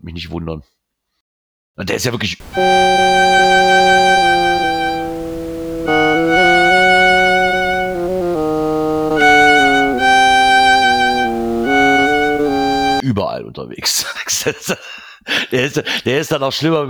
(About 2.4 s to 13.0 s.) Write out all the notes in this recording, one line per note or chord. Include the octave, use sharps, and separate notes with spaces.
F#3 G5
F#3
F#3
F#3
F3
F3
E3
D#3 F#5
E3
F#5
F#3
F3
F#3
F#3
F3
F#3
F3
D#3
D#3
D3 F#5
C#3
B2
C3 G5
B2
A#2
C#3 F#5
C#3
D3
D3
C#3 G5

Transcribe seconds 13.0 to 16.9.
überall unterwegs. Der ist, der ist dann auch schlimmer